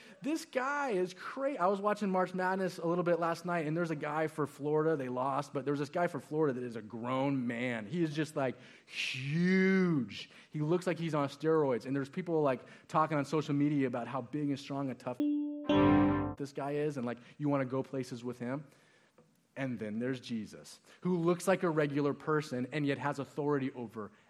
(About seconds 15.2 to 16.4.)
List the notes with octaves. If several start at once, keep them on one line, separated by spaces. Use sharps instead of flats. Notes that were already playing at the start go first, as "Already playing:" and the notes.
Already playing: D4
A1 G2 D3 G3 C4 D4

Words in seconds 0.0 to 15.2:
this guy is crazy. I was watching March Madness a little bit last night, and there's a guy for Florida. They lost, but there's this guy for Florida that is a grown man. He is just like huge. He looks like he's on steroids. And there's people like talking on social media about how big and strong and tough